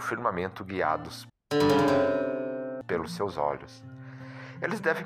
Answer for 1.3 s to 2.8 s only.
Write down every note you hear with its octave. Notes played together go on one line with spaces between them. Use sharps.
D3
G2
C#3
F#2
C3